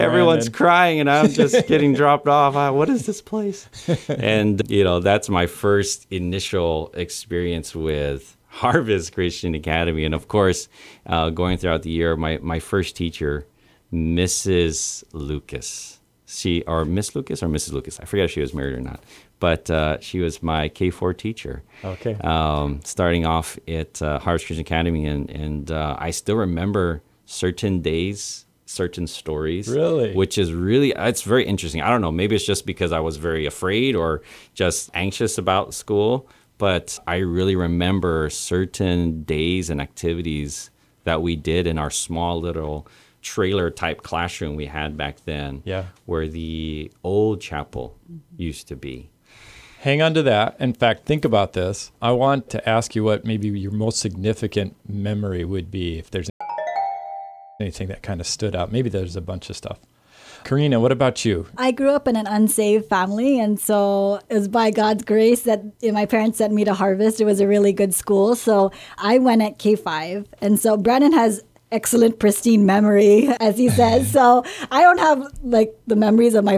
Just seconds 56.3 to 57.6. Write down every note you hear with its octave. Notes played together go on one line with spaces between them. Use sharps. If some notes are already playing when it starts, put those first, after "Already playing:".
G#5
A#5
D#5
F5
G5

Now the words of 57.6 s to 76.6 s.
anything that kind of stood out. Maybe there's a bunch of stuff. Karina, what about you? I grew up in an unsaved family, and so it was by God's grace that my parents sent me to Harvest. It was a really good school, so I went at K five, and so Brandon has excellent pristine memory as he says so i don't have like the memories of my